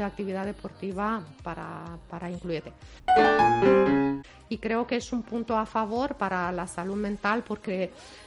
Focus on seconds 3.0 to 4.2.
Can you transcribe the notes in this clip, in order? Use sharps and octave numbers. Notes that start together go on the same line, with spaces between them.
F#5
A3 D4
G5
A#2 G#5
G3 C4
C#3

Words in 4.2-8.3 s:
Y creo que es un punto a favor para la salud mental porque